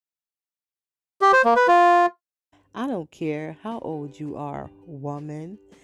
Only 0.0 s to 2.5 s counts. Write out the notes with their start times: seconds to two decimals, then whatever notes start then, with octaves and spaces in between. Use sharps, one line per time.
1.21 G4
1.33 C5
1.45 A#3
1.56 B4
1.68 F4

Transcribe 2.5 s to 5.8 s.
I don't care how old you are, woman.